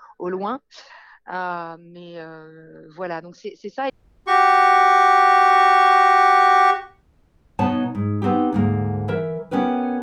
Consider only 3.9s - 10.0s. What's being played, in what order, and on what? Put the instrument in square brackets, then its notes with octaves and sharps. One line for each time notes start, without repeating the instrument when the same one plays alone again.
[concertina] F#4 G4 C#6
[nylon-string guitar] B2 B3 D#4 C#5 A5
G#2
B3 C4 D#4 G4
D2 G#2 A#3
E3 A#4 E5
B3 C#4 G4 A#4 B4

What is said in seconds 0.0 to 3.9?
au loin. Euh, mais voilà, donc c'est ça.